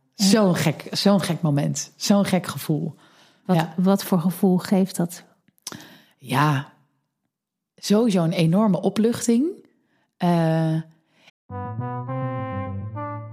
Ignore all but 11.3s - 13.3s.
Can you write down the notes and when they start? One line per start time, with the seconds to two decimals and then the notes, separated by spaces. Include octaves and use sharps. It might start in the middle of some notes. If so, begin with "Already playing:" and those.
11.50 G2 B3
11.65 A2
11.79 B2 B3
12.08 C3 C4
12.22 B2
12.38 A2
12.52 G2
12.67 G2
12.82 A2
12.96 D4